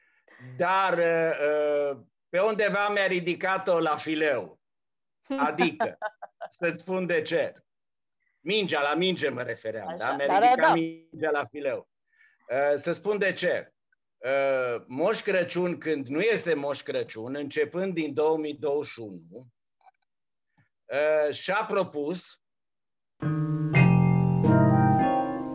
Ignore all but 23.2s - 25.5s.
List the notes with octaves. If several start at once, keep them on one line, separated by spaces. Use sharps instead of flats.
D3 D#3
F1 G4 C7 D#7
G#2 C3 C4 D#4 E4 A#4
G5
C4 F4 B4 C#5